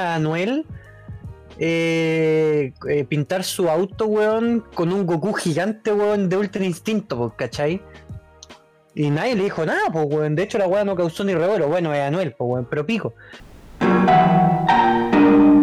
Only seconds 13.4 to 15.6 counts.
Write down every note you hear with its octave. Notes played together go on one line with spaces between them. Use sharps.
A#2 F#3 G3
D#3 E3 F#3 E5 F#5
A#2 G5 A#5
G3 G#3 D4 A#4 D#5